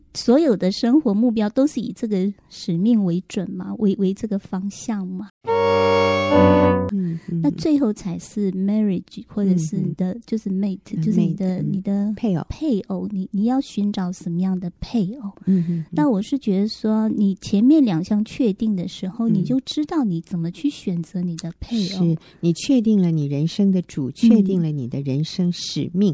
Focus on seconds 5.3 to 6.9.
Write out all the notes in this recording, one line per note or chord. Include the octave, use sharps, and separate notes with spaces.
G2 A#4 C#5
F#2 B3 D4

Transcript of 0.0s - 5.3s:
所有的生活目标都是以这个使命为准嘛，为为这个方向嘛。